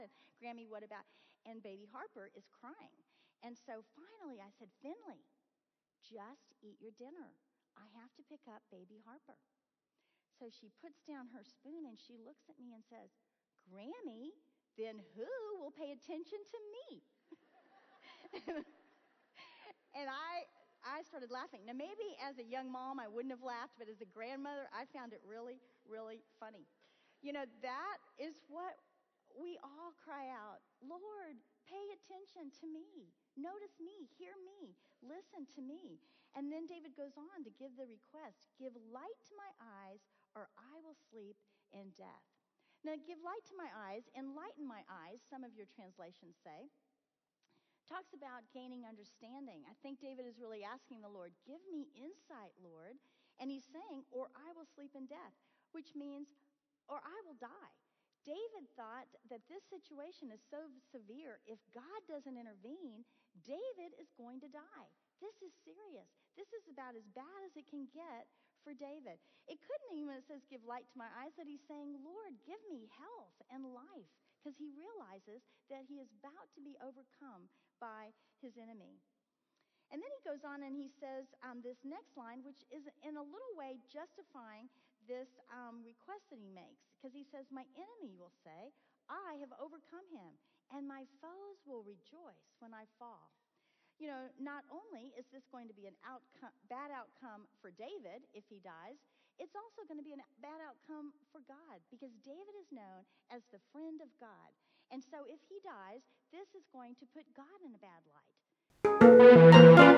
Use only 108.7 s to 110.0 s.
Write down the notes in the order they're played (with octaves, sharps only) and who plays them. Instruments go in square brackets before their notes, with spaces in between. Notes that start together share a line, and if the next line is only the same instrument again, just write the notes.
[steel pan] G#4
[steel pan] A#3 A4 [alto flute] B4
[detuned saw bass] B3
E3
[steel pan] A#3 C5 A#5 [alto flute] B4
[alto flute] C#4 [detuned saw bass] F4 [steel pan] B4 D5 F5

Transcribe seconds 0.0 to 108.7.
And Grammy, what about? And baby Harper is crying, and so finally I said, Finley, just eat your dinner. I have to pick up baby Harper. So she puts down her spoon and she looks at me and says, Grammy, then who will pay attention to me? and I, I started laughing. Now, maybe as a young mom, I wouldn't have laughed, but as a grandmother, I found it really, really funny. You know, that is what we all cry out Lord, pay attention to me. Notice me, hear me, listen to me. And then David goes on to give the request Give light to my eyes, or I will sleep in death. Now, give light to my eyes, enlighten my eyes, some of your translations say. Talks about gaining understanding. I think David is really asking the Lord, Give me insight, Lord. And he's saying, Or I will sleep in death, which means, Or I will die. David thought that this situation is so severe, if God doesn't intervene, David is going to die. This is serious. This is about as bad as it can get for David. It couldn't even, it says, Give light to my eyes, that he's saying, Lord, give me health and life, because he realizes that he is about to be overcome by his enemy. And then he goes on and he says um, this next line, which is in a little way justifying this um, request that he makes, because he says, My enemy will say, I have overcome him, and my foes will rejoice when I fall. You know, not only is this going to be an outcome, bad outcome for David if he dies, it's also going to be a bad outcome for God because David is known as the friend of God. And so if he dies, this is going to put God in a bad light.